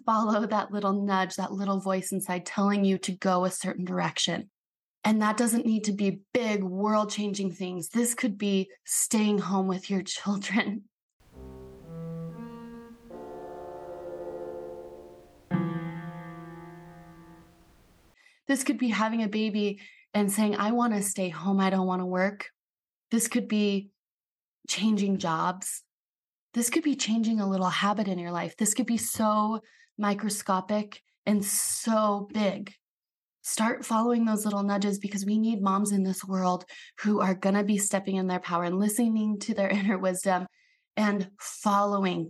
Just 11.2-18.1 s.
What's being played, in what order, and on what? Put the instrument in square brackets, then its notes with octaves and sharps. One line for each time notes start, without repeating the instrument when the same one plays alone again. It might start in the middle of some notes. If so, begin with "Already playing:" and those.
[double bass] C2
E3
A#3
[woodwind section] D2 F3
[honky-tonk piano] E3 F3